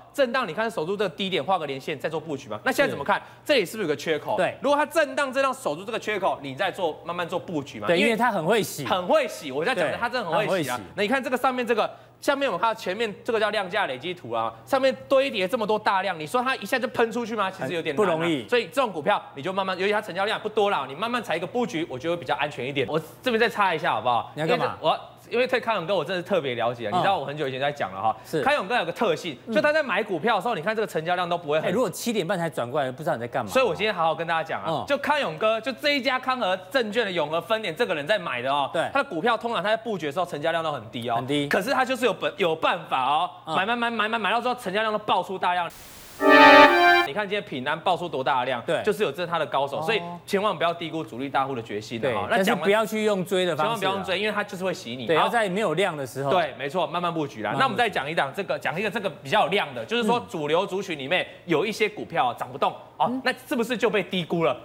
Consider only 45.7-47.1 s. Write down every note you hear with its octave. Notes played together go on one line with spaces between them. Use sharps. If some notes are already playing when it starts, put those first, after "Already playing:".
C#4 D4 G4 A4 D5 D#5
F4 G5